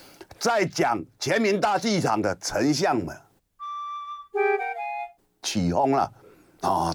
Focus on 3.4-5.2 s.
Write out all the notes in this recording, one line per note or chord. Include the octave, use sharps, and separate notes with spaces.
D6
G4 G#4 G5
A#4 F#5 G5
F5 G#5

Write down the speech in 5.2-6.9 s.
起哄了啊！